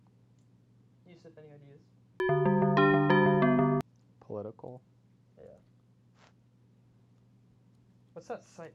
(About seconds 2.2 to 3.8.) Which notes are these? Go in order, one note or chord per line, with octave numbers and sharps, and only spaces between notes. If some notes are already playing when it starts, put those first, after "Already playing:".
Already playing: F#4
D3
G3
D3
D4 G4
D3
G3 F#4
D3
B3
D3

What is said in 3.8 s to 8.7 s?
Political. Yeah. What's that site?